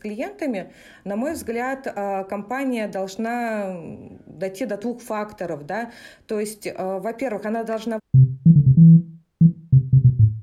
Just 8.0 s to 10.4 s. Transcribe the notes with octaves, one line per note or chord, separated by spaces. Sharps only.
C3
E3
D3
C3
E3
E3
C3
C3
B2
A2